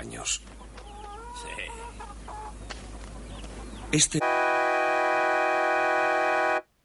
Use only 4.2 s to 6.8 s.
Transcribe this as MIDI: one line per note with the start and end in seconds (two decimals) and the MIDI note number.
4.21 6.57 64
4.21 6.57 66
4.21 6.57 71
4.21 6.57 75
4.21 6.57 79
4.21 6.57 80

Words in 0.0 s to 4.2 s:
años. Sí. Este